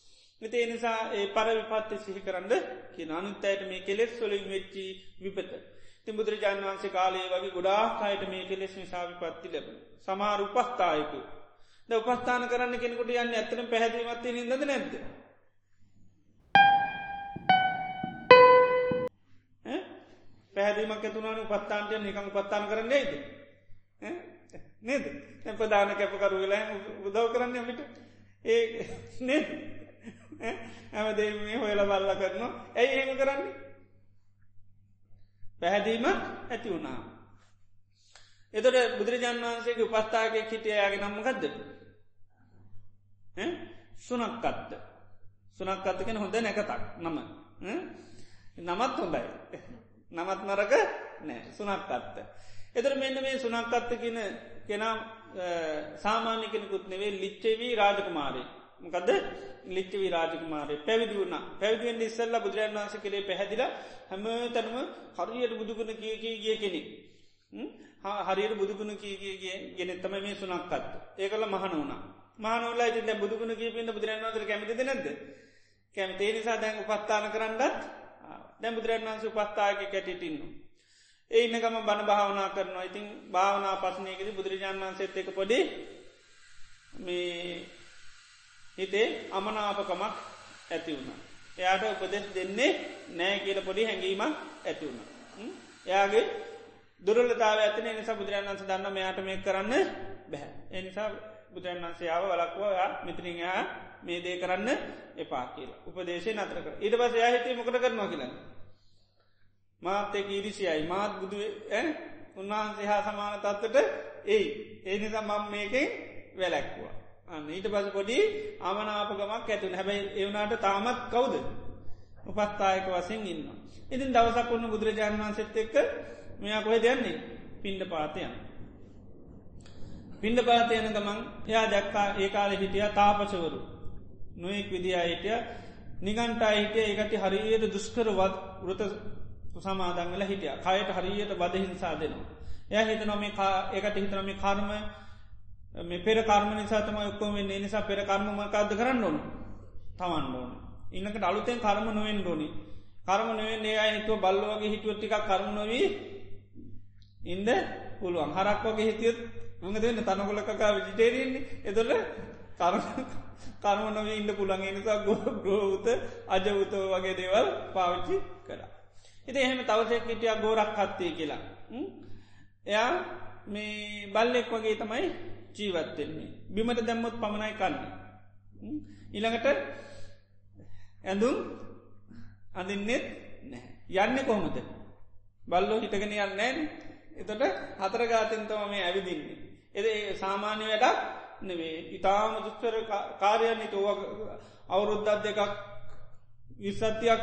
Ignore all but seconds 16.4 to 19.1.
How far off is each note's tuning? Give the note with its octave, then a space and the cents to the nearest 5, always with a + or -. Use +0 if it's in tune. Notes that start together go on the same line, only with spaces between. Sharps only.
G5 +35
F#5 +25
B4 +25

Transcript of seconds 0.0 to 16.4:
ඒ නිසා ඒ පර විපත්ති සිහි කරන්න කිය අනුත්තයට මේ කෙලෙස් සොලින් වෙච්චි විපත. ති බුදුරජාන් වන්සේ කාලේ වගේ ගොඩාකායට මේ කෙලෙස් නිසාවි පත්ති ලැබන. සමාර උපස්ථායකු. ද උපස්ථාන කරන්න කෙනෙකුට යන්න ඇත්තන පැහැදීමත්තේ නිදද? නැද්ද.